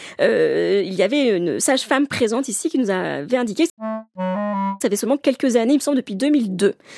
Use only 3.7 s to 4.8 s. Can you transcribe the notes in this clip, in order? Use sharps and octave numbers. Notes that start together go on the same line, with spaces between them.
A3
F#3
G#3
G3